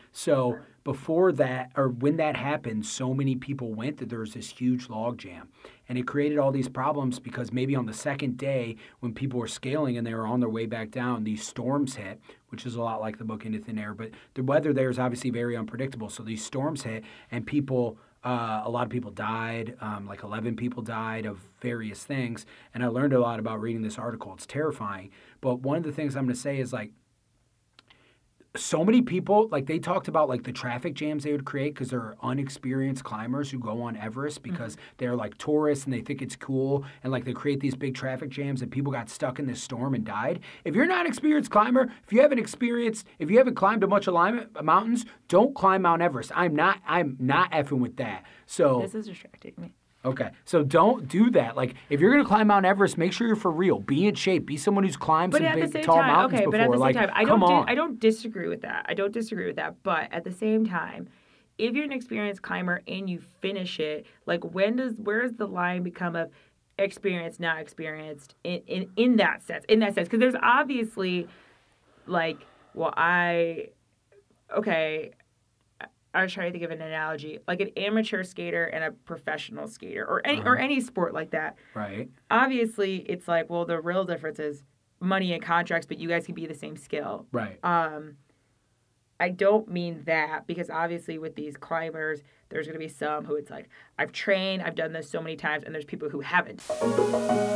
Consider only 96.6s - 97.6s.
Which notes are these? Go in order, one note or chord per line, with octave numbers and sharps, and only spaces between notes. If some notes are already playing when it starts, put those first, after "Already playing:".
D#5
A#2 G#3 A#4 C#5
G#4 B4
B4 D#5
A#2 G#3 D#5 F#5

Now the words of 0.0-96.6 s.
So before that, or when that happened, so many people went that there was this huge log jam, and it created all these problems because maybe on the second day, when people were scaling and they were on their way back down, these storms hit, which is a lot like the book Into Thin Air. But the weather there is obviously very unpredictable, so these storms hit, and people. Uh, a lot of people died, um, like 11 people died of various things. And I learned a lot about reading this article. It's terrifying. But one of the things I'm going to say is like, so many people like they talked about like the traffic jams they would create because they're unexperienced climbers who go on Everest mm-hmm. because they're like tourists and they think it's cool and like they create these big traffic jams and people got stuck in this storm and died. If you're not an experienced climber, if you haven't experienced, if you haven't climbed a bunch of lime- uh, mountains, don't climb Mount Everest. I'm not I'm not effing with that. So This is distracting me. Okay, so don't do that. Like, if you're gonna climb Mount Everest, make sure you're for real. Be in shape. Be someone who's climbed But some big, tall time, mountains okay. before. But at the same like, time, I don't. on. Di- I don't disagree with that. I don't disagree with that. But at the same time, if you're an experienced climber and you finish it, like when does where does the line become of experienced, not experienced in in, in that sense? In that sense, because there's obviously like, well, I okay. I- was trying to think of an analogy, like an amateur skater and a professional skater, or any or any sport like that right. obviously it's like well the real difference is money and contracts but you guys can be the same skill Right. um i don't mean that because obviously with these climbers there's going to be some who it's like i've trained i've done this so many times and there's people who haven't